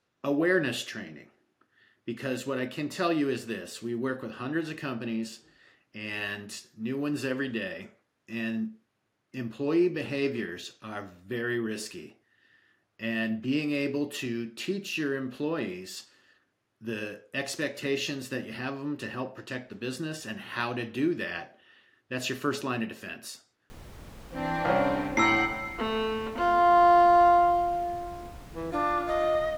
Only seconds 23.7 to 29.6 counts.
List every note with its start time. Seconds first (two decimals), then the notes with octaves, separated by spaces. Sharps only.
24.31 E3 C4 D4
24.65 C2 C#4
25.17 A2 F#5 G5 A#5 E6 C7
25.78 A3
26.38 F4
28.54 E3
28.72 D4 F4
29.07 D#5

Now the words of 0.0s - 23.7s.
awareness training. Because what I can tell you is this we work with hundreds of companies and new ones every day, and employee behaviors are very risky and being able to teach your employees the expectations that you have of them to help protect the business and how to do that that's your first line of defense